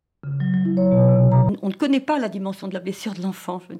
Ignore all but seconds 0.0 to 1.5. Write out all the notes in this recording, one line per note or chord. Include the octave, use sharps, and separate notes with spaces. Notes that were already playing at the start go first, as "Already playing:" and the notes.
C#3
F#3
F#3
E4
C#5
B2
C3
A#5